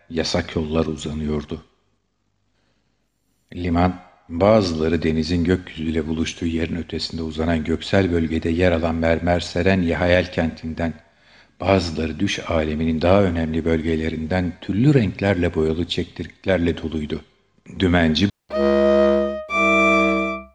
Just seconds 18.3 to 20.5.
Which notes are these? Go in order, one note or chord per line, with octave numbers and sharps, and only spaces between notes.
C#2 D#5
C2 E5 D6